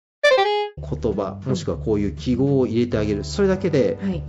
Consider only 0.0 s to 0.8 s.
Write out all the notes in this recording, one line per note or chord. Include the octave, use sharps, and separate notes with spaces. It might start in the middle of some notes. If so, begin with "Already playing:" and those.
D5
C5
G4
G#4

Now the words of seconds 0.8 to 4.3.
言葉、もしくはこういう記号を入れてあげるそれだけではい。